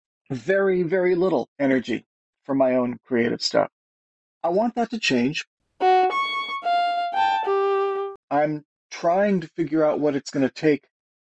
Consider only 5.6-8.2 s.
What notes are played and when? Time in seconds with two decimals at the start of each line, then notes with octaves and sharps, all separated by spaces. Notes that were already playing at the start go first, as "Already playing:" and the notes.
5.81 F#4
6.12 C#6
6.64 F5
7.14 G5 A5
7.45 G4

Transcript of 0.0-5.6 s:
very, very little energy for my own creative stuff. I want that to change.